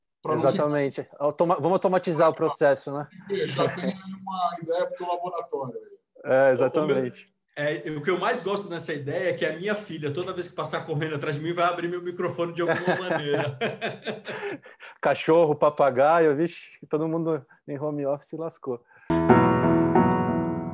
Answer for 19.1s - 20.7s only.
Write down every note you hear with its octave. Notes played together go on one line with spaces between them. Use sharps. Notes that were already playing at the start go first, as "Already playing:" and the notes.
Already playing: E2
B2 F#3
E2
B2 F#3
E2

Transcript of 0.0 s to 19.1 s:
Exatamente. Ficar... Automa... Vamos automatizar o processo, né? Já tem uma ideia para o laboratório. É, exatamente. É, o que eu mais gosto nessa ideia é que a minha filha, toda vez que passar correndo atrás de mim, vai abrir meu microfone de alguma maneira. Cachorro, papagaio, vixe, todo mundo em home office lascou.